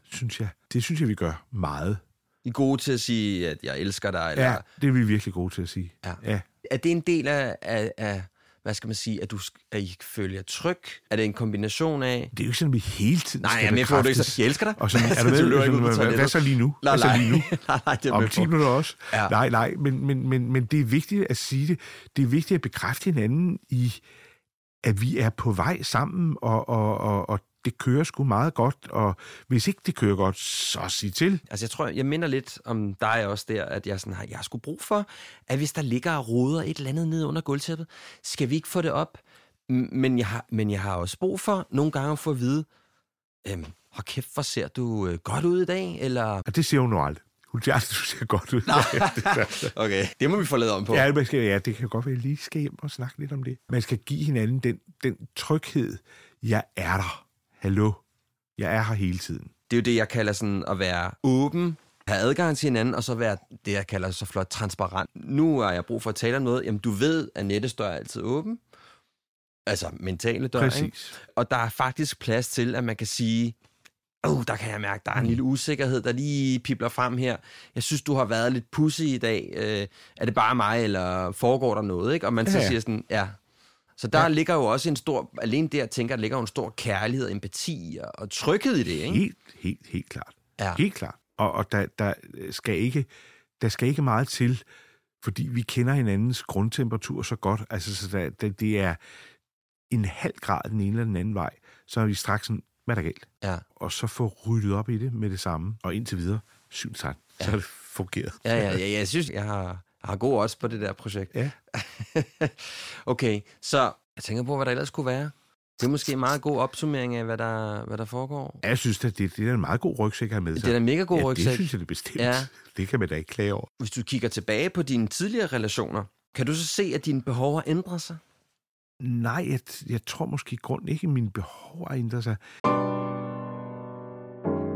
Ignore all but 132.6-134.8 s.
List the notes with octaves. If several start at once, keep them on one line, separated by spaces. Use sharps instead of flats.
B2 G3 B3 D4 C6 D6
F#2 D#3 G#3 C#4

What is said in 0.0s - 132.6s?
synes jeg. Det synes jeg, vi gør meget. I er gode til at sige, at jeg elsker dig? Eller, Ja, det er vi virkelig gode til at sige. Ja. ja. Er det en del af, af, af hvad skal man sige, at, du, at I føler tryg? Er det en kombination af... Det er jo ikke sådan, at vi hele tiden Nej, skal jeg med at du ikke så- jeg elsker dig. Og sådan, er du Du med? Sådan, hvad, hvad så lige nu? Nej, hvad så nej. lige nu? nej, nej, det er Om med 10 på. minutter også? Ja. Nej, nej, men, men, men, men det er vigtigt at sige det. Det er vigtigt at bekræfte hinanden i, at vi er på vej sammen, og, og, og, og det kører sgu meget godt, og hvis ikke det kører godt, så sig til. Altså, jeg tror, jeg minder lidt om dig også der, at jeg, sådan, har, jeg sgu brug for, at hvis der ligger og roder et eller andet nede under gulvtæppet, skal vi ikke få det op? Men jeg har, men jeg har også brug for nogle gange at få at vide, øhm, hold kæft, hvor ser du øh, godt ud i dag? Eller... Og det siger hun nu aldrig. Hun siger aldrig, du ser godt ud. Okay, det må vi få lavet om på. Ja, man skal, ja, det kan godt være, at jeg lige skal hjem og snakke lidt om det. Man skal give hinanden den, den tryghed. Jeg er der. Hallo. Jeg er her hele tiden. Det er jo det, jeg kalder sådan at være åben, have adgang til hinanden, og så være det, jeg kalder så flot transparent. Nu har jeg brug for at tale om noget. Jamen, du ved, at Nettes dør er altid åben. Altså, mentale dør, Præcis. ikke? Og der er faktisk plads til, at man kan sige, oh, der kan jeg mærke, der er en lille usikkerhed, der lige pipler frem her. Jeg synes, du har været lidt pussy i dag. Øh, er det bare mig, eller foregår der noget? Ikke? Og man så ja. siger sådan, ja. Så der ja. ligger jo også en stor, alene der tænker jeg, ligger jo en stor kærlighed, og empati og, og tryghed i det, ikke? Helt, helt, helt klart. Ja. Helt klart. Og, og der, der, skal ikke, der skal ikke meget til, fordi vi kender hinandens grundtemperatur så godt. Altså, så der, der, det er en halv grad den ene eller den anden vej, så er vi straks sådan, hvad er der galt? Ja. Og så få ryddet op i det med det samme. Og indtil videre, sygt ja. så har det fungeret. Ja, ja, ja, jeg synes, jeg har, jeg har god odds på det der projekt. Ja. okay, så jeg tænker på, hvad der ellers kunne være. Det er måske en meget god opsummering af, hvad der, hvad der foregår. Jeg synes, at det, det er en meget god rygsæk have med sig. Det er en mega god ja, rygsæk. det synes jeg, det er bestemt. Ja. Det kan man da ikke klage over. Hvis du kigger tilbage på dine tidligere relationer, kan du så se, at dine behov har ændret sig? Nej, jeg, jeg tror måske i grunden ikke, at mine behov har ændret sig,